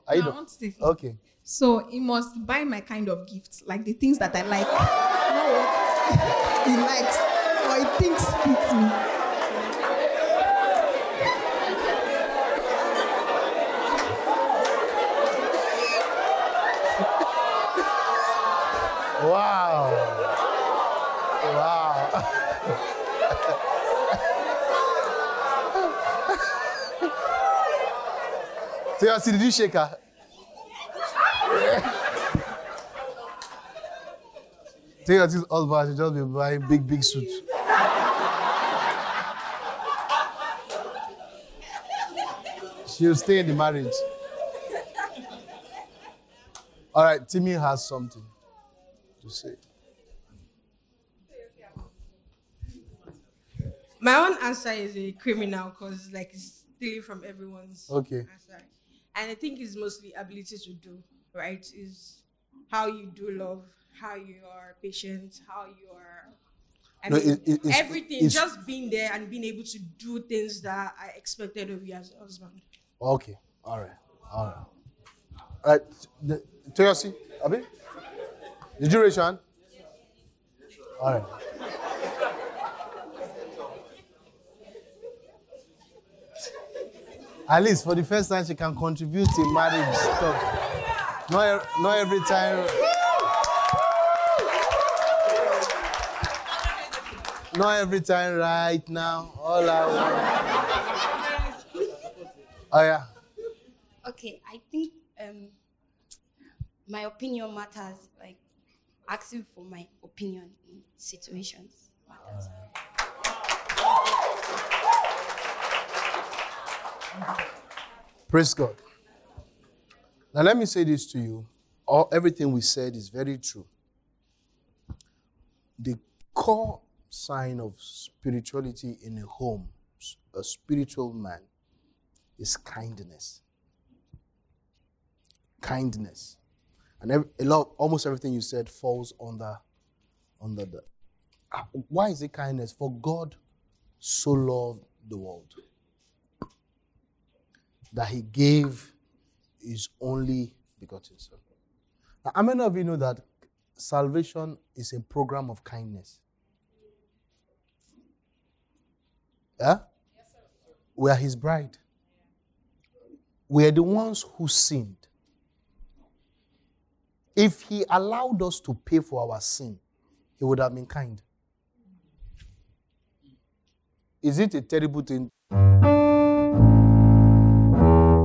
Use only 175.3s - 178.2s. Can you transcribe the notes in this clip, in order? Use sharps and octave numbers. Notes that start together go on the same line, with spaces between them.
G2
D4
A1
E2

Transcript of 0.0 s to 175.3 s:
Are you No, I the- want to. Okay. So he must buy my kind of gifts, like the things that I like. Not what he likes or he thinks fits me. Wow. Wow. See, did you shake her? Take her this husband should just be buying big, big suits. She'll stay in the marriage. All right, Timmy has something to say. My own answer is a criminal because like it's stealing from everyone's Okay. answer. And I think it's mostly ability to do, right? Is how you do love, how you are patient, how you are I No, mean, it- it- it's- everything, it's- just being there and being able to do things that I expected of you as a husband. Okay. All right. All right. All right. The, Toyosi, Abi? Did you raise your hand? All right. At least for the first time, she can contribute to marriage stuff. Not, not every time. Not every time right now. All I want. Oh, yeah. Okay, I think um, my opinion matters. Like asking for my opinion in situations matters. Praise God. Now, let me say this to you. All, everything we said is very true. The core sign of spirituality in a home, a spiritual man, is kindness. Kindness. And every, a lot, almost everything you said falls under, under the. Ah, Why is it kindness? For God so loved the world that he gave his only begotten son. Now, how many of you know that salvation is a program of kindness? Yeah? We are his bride. We are the ones who sinned. If he allowed us to pay for our sin, he would have been kind. Is it a terrible thing?